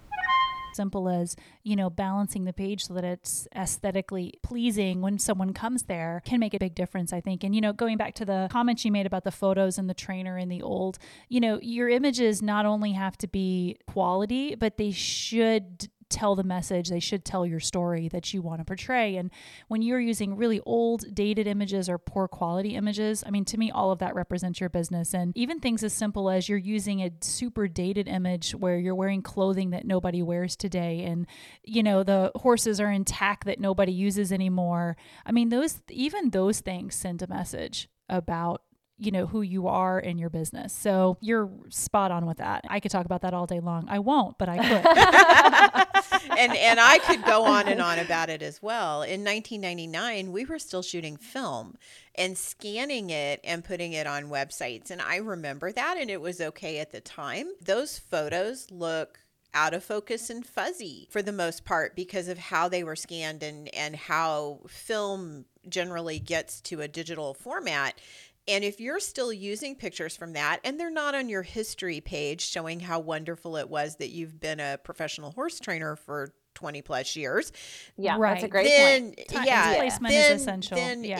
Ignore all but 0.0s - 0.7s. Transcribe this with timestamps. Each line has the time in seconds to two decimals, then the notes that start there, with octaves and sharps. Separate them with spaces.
0.11 G#5
0.17 F#5
0.22 A#6
0.27 C6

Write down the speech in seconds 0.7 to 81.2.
simple as you know balancing the page so that it's aesthetically pleasing when someone comes there can make a big difference i think. And you know going back to the comments you made about the photos and the trainer and the old you know your images not only have to be quality but they should tell the message, they should tell your story that you want to portray. And when you're using really old, dated images or poor quality images, I mean, to me, all of that represents your business. And even things as simple as you're using a super dated image where you're wearing clothing that nobody wears today, and, you know, the horses are in tack that nobody uses anymore. I mean, those, even those things send a message about you know who you are in your business. So you're spot on with that. I could talk about that all day long. I won't, but I could. and and I could go on and on about it as well. In 1999, we were still shooting film and scanning it and putting it on websites and I remember that and it was okay at the time. Those photos look out of focus and fuzzy for the most part because of how they were scanned and and how film generally gets to a digital format and if you're still using pictures from that and they're not on your history page showing how wonderful it was that you've been a professional horse trainer for 20 plus years. Yeah, right. that's a great then, point. Yeah, placement then, is essential. Then yeah.